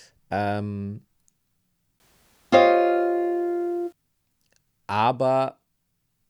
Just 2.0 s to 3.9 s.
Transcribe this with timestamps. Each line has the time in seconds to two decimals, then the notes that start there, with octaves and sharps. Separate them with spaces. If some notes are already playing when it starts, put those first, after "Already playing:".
2.52 F4 G4 C5 C#5 D#5 F5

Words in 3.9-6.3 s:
aber